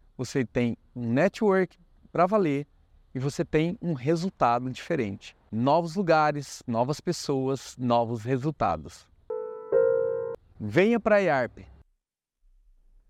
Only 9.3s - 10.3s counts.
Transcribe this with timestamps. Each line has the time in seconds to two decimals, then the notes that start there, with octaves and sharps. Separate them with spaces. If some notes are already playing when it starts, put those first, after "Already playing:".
Already playing: A4 B4
9.72 A#4 C5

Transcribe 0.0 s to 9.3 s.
você tem um network para valer e você tem um resultado diferente. Novos lugares, novas pessoas, novos resultados.